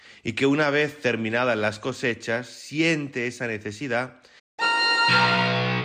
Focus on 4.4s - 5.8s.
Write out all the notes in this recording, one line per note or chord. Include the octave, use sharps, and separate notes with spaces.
A#5 F6
B1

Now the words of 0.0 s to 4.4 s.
y que una vez terminadas las cosechas siente esa necesidad